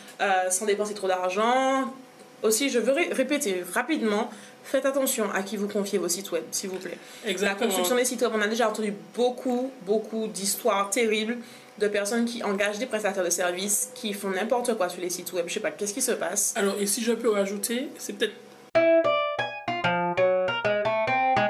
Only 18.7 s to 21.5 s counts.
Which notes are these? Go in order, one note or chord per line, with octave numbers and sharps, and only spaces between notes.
E4
D5
G#5
F4
F3
F#3
A#4
G#3
A3
C4
G#3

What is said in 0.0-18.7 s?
euh, sans dépenser trop d'argent. Aussi, je veux ré- répéter rapidement, faites attention à qui vous confiez vos sites web, s'il vous plaît. La Exactement. construction des sites web, on a déjà entendu beaucoup, beaucoup d'histoires terribles de personnes qui engagent des prestataires de services qui font n'importe quoi sur les sites web. Je sais pas, qu'est-ce qui se passe? Alors, et si je peux rajouter, c'est peut-être